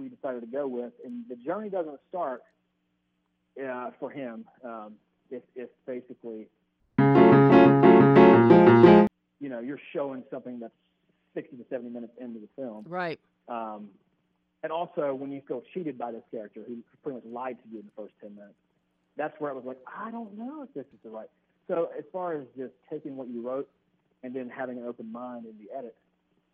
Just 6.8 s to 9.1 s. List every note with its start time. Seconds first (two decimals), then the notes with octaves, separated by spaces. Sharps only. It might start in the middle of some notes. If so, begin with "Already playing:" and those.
6.98 C#3
7.15 F#3 A3 C#4 F4
7.32 C#3
7.49 F#3 A3 C#4 F4
7.65 C#3
7.83 F#3 A3 C#4 F4
8.00 C#3
8.15 F#3 A3 C#4 F4
8.33 A#2
8.50 F3 G#3
8.67 A#2
8.83 F3 G#3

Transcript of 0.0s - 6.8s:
we decided to go with, and the journey doesn't start uh, for him um, if, if basically,